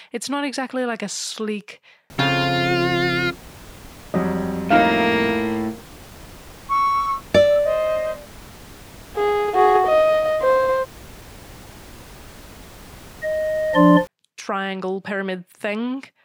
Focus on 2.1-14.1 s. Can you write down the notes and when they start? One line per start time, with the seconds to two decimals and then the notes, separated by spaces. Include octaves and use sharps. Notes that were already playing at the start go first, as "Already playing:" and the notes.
2.19 F2 C#3 F3 F4
4.14 F2 F#3 G3 D#5
4.71 A2 A#3 D#4 F4 F5
6.70 C#6 E6
7.34 D5 E6
7.63 C5 D#5
9.16 G#4
9.54 F#4 G#4
9.87 D#5
10.42 C5
13.23 D#5
13.75 F3 D4 D5 C6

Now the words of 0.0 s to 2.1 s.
It's not exactly like a sleek